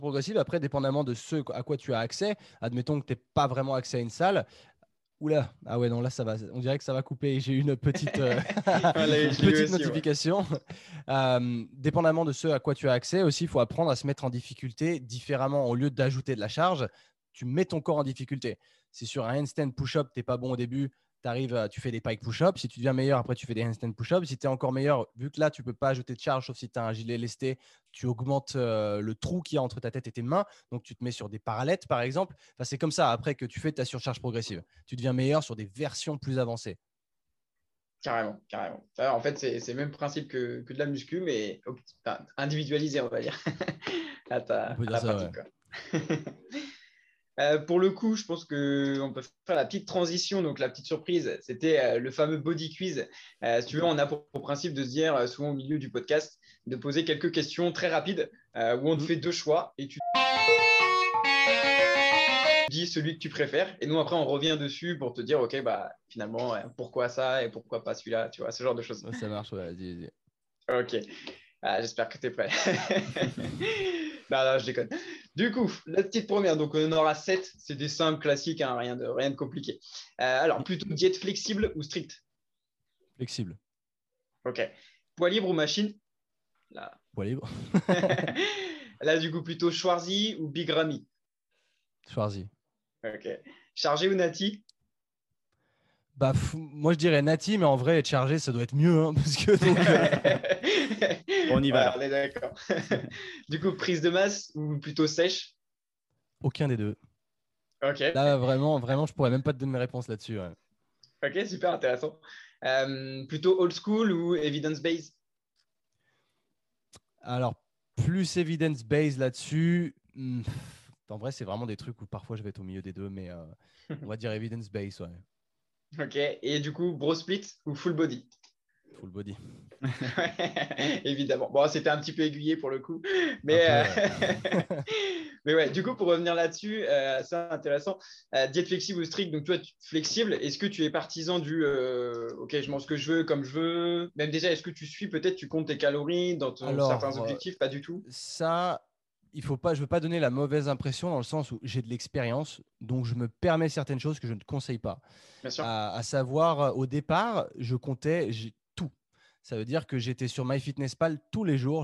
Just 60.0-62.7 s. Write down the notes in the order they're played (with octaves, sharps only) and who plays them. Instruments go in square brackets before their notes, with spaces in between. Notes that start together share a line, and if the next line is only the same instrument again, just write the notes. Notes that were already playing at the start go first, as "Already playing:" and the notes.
Already playing: [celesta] F5
[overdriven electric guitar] C4 [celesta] C6
[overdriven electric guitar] A4
[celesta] A#4
[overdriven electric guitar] A4
[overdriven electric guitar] F#4 [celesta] C#6
[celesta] A5
[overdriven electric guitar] C#4
[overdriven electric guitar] A#3 [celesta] C#5
[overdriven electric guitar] C#4
[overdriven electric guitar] F4 [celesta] C#5
[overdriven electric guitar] C#4
[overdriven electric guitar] D#4 [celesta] A5
[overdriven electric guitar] C4
[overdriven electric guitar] D#4 [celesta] D#5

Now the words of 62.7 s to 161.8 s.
dis celui que tu préfères. Et nous, après, on revient dessus pour te dire, OK, bah, finalement, pourquoi ça et pourquoi pas celui-là, tu vois, ce genre de choses. Ça marche, vas-y, vas-y. OK. Ah, j'espère que tu es prêt. non, je déconne. Du coup, la petite première, donc on aura 7, c'est des simples classiques, hein, rien, de, rien de compliqué. Euh, alors, plutôt diète flexible ou strict Flexible. Ok. Poids libre ou machine? Là. Poids libre. Là, du coup, plutôt Schwarzy ou Big Ramy Schwarzy. Ok. Chargé ou Nati? Bah, moi je dirais Nati, mais en vrai, être chargé, ça doit être mieux. Hein, parce que, euh, on y va. d'accord. du coup, prise de masse ou plutôt sèche? Aucun des deux. Ok. Là, vraiment, vraiment, je pourrais même pas te donner une réponse là-dessus. Ok, super intéressant. Euh, plutôt old school ou evidence-based Alors, plus evidence-based là-dessus. Hmm, En vrai, c'est vraiment des trucs où parfois je vais être au milieu des deux, mais on va dire evidence-based, ouais. Ok, et du coup, bro split ou full body? Full body. Évidemment. Bon, c'était un petit peu aiguillé pour le coup. Mais, euh, mais ouais, du coup, pour revenir là-dessus, euh, c'est intéressant. Euh, diète flexible ou strict, donc toi, flexible, est-ce que tu es partisan du OK, je mange ce que je veux, comme je veux? Même déjà, est-ce que tu suis peut-être, tu comptes tes calories dans certains objectifs? Pas du tout Ça, il faut pas, je veux pas donner la mauvaise impression dans le sens où j'ai de l'expérience, donc je me permets certaines choses que je ne conseille pas. Bien sûr. À, savoir, au départ, je comptais tout. Ça veut dire que j'étais sur MyFitnessPal tous les jours.